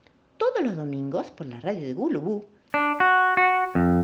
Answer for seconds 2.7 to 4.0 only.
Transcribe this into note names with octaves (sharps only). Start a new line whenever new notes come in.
D4
F#4
F#4
F2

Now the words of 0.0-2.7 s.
Todos los domingos, por la radio de Gulubú,